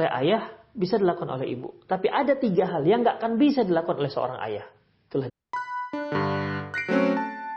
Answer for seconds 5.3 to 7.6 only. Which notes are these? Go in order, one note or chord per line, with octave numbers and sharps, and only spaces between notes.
B5 F#6
D4
G2 D3
F#6 A#6 C7 D7
F#3 A3 C4 C#4
A5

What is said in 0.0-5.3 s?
oleh ayah bisa dilakukan oleh ibu. Tapi ada tiga hal yang nggak akan bisa dilakukan oleh seorang ayah. Itulah